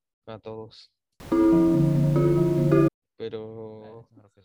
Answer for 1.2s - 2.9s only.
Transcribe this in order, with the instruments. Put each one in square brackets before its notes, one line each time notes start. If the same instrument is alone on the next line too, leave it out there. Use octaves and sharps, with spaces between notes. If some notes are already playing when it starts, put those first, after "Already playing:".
[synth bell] C4 E4
F3
D3
D3
C4 F4
F3
D3
E4 G4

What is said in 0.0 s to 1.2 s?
A todos.